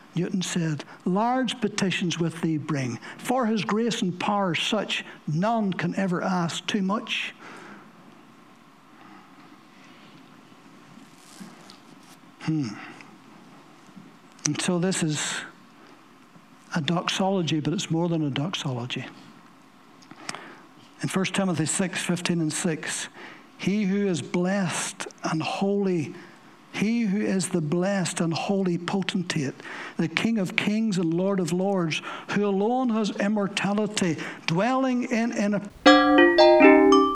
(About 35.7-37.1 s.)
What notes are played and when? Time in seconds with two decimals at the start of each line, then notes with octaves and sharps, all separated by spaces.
35.86 D4 C5 F#5 D6 G#6
36.18 F4
36.38 D#5 G5 A#5
36.60 C#4 D#4 G4
36.92 D6